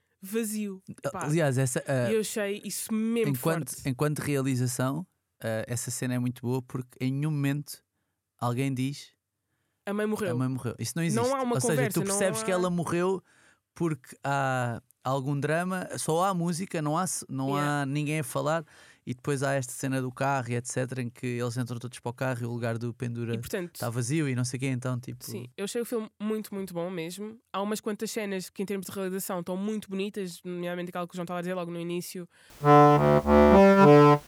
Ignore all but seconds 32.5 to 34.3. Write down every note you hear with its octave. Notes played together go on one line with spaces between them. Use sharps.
D3
D2
D2
G3
D3